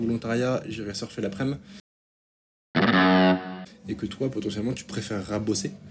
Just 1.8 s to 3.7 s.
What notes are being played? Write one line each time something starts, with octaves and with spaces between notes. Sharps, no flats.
E2
G2
A#2
F#2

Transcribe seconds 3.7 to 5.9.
Et que toi, potentiellement, tu préféreras bosser.